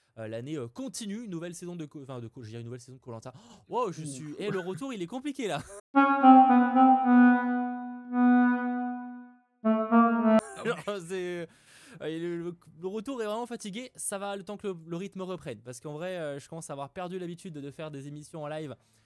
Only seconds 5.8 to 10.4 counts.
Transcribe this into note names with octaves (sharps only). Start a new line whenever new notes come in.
C#4
C4
B3
C4
B3
B3
A3
A#3
A3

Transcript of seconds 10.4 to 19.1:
Ah euh, le, retour est vraiment fatigué. Ça va le temps que le, rythme reprenne, parce qu'en vrai, je commence à avoir perdu l'habitude de faire des émissions en live